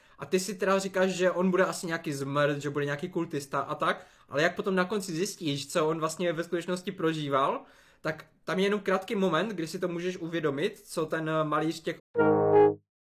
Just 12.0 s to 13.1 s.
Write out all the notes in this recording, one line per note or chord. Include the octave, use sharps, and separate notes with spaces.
G#2 D#3 G#3 A#4
G#4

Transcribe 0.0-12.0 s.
A ty si teda říkáš, že on bude asi nějaký zmrt, že bude nějaký kultista a tak, ale jak potom na konci zjistíš, co on vlastně ve skutečnosti prožíval, tak tam je jenom krátký moment, kdy si to můžeš uvědomit, co ten malíř těch